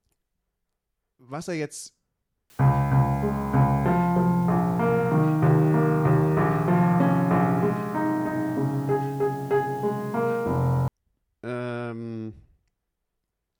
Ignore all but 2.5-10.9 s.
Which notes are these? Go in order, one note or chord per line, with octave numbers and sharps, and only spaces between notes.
C#2
C#2
G#3
C#2
F3
F3
A#1
A#3
D#3
D#2
A#3
D#2
A#1
F3
C#4
A#1
G#3
D#4
D#4
C#3
G#4
G#4
G#4
G#3
A#3
F1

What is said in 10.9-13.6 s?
ähm,